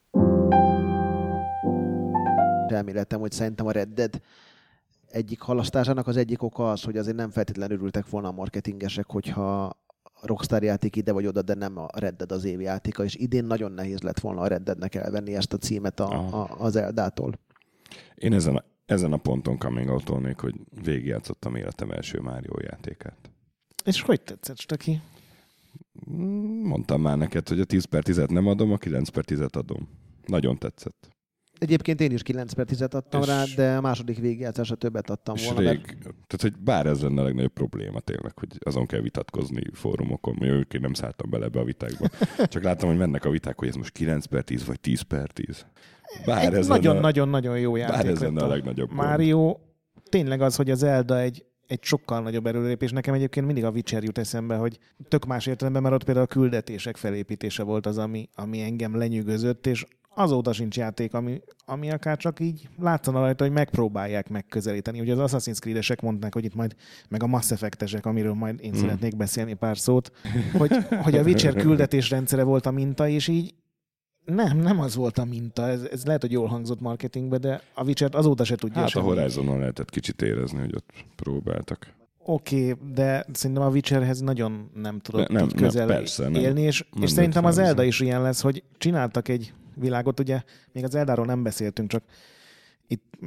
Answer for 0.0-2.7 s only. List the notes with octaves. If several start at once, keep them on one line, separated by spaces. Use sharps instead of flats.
F2 E3 G3 C4
G5
G2 F3 B3 D4
A5
G5
F5